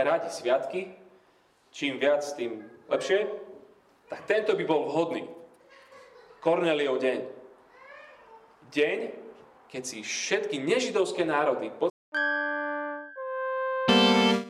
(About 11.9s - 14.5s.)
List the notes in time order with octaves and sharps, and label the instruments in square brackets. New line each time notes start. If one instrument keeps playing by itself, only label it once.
[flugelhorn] D4 [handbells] G6 G#6
[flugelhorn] C5
[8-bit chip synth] G3 A#3 [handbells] B3 [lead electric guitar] A4